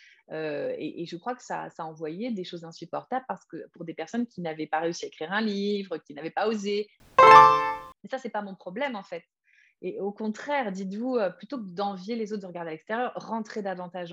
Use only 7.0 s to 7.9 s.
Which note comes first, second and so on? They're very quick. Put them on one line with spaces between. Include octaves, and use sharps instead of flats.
C5 A4 C6 A5 D6